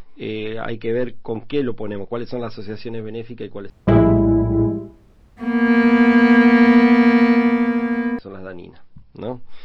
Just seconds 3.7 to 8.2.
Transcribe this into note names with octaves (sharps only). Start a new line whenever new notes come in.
A#1 A2 G3 G#3 E4
A#3 B3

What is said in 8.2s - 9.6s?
son las dañinas, ¿no?